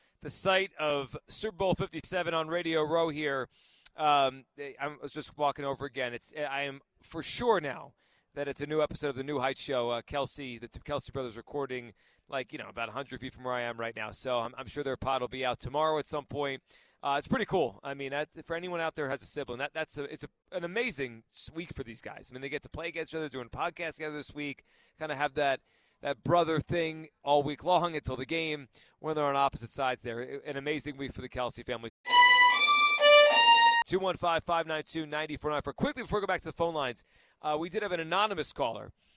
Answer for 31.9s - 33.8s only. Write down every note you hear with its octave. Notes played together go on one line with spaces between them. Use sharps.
B5
D6
D5
A#5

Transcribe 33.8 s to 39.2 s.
215 592 9494. Quickly, before we go back to the phone lines, uh, we did have an anonymous caller